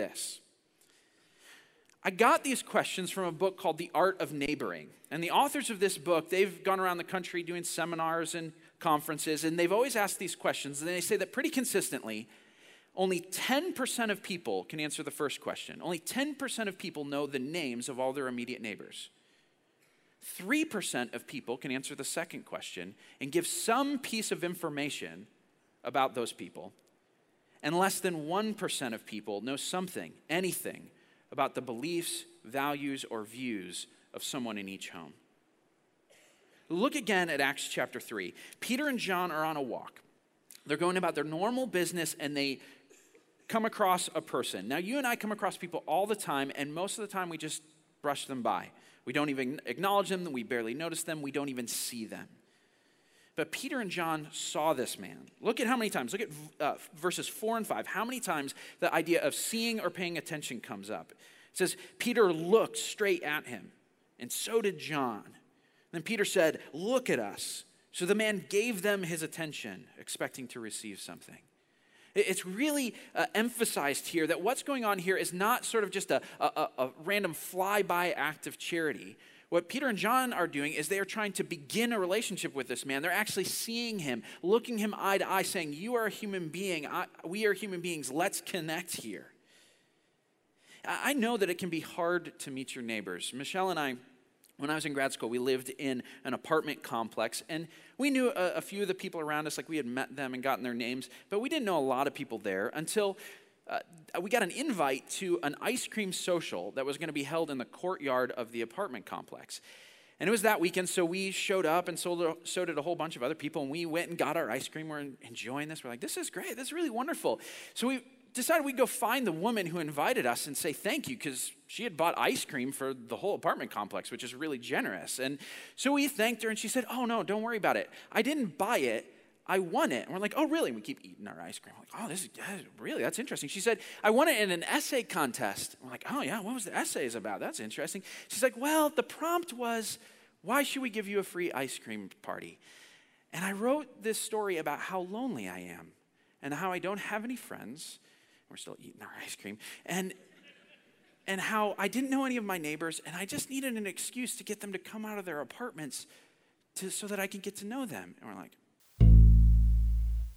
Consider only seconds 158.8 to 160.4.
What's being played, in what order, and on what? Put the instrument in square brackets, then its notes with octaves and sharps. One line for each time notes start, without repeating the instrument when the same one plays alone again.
[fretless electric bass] A1